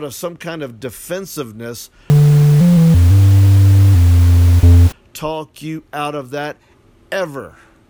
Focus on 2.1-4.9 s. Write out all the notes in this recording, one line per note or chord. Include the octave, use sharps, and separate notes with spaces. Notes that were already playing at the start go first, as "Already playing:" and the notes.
Already playing: D3
F3
E3
F2
G2
F2
F2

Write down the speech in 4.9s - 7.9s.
talk you out of that ever.